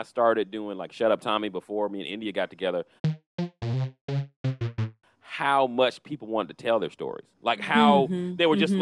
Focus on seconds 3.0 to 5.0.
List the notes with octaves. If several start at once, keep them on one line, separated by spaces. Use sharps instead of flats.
D#3
F3
A#2
C3
C#3
C3
A#2
A2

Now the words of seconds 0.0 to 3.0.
started doing like Shut Up Tommy before me and India got together,